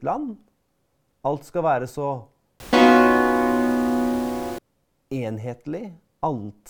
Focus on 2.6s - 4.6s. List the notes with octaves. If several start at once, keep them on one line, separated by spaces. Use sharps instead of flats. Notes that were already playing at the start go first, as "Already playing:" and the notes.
B3 C#4 D#4 F4 F#4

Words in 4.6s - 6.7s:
enhetlig. Alt